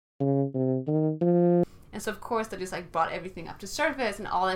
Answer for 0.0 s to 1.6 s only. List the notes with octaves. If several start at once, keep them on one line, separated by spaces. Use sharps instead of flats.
C#3
C3
D#3
F3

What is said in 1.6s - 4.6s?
And so of course they just like brought everything up to surface, and all I